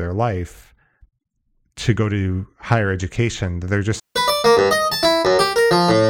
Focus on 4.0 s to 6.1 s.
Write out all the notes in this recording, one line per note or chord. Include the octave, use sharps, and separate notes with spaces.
B4
D5
A#3
G2
D#5
A5
E4
F#2
G4
A#4
F3
A2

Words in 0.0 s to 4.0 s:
their life to go to higher education they're just